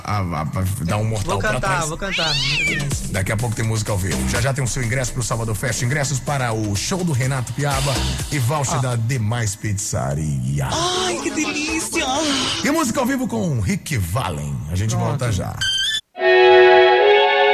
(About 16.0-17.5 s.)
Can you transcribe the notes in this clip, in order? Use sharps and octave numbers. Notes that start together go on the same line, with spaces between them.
F#4 B4 E5 G#5
G#4 C#5 F#5 A5